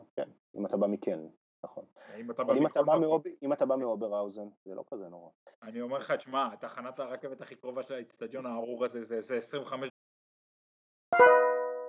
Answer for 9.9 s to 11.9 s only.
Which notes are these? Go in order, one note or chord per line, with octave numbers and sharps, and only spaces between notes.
F5
B4
D#5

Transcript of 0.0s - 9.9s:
כן, אם אתה בא מכן. נכון. אם אתה בא מאוברהאוזן, זה לא כזה נורא. אני אומר לך, תשמע, תחנת הרכבת הכי קרובה של האיצטדיון הארור הזה זה, זה 25